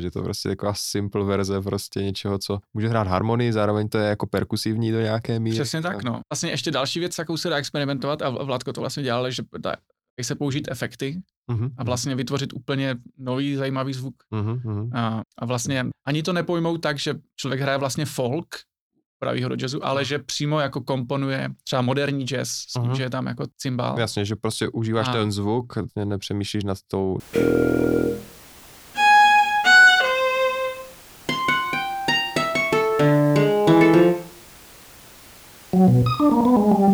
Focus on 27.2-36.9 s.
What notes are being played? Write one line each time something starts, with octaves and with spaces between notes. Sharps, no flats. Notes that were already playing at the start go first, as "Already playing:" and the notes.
E1 A#4
G#5
F#5
C5
C6
F#5
G5
A#5
E5
C#6
A4
D3
G#3
E3
A4
F3
F#3
B2
D#6
D4
A#3
B3
G#3
G3